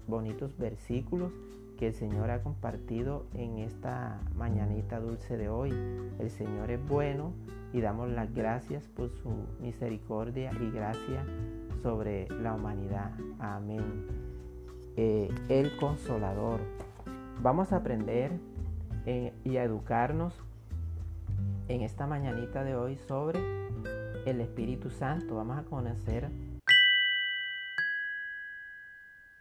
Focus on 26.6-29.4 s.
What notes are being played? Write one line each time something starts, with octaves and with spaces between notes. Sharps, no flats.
G6 B6 F#7
G#6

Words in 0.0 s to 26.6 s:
bonitos versículos que el Señor ha compartido en esta mañanita dulce de hoy. El Señor es bueno y damos las gracias por su misericordia y gracia sobre la humanidad. Amén. Eh, el consolador. Vamos a aprender y a educarnos en esta mañanita de hoy sobre el Espíritu Santo. Vamos a conocer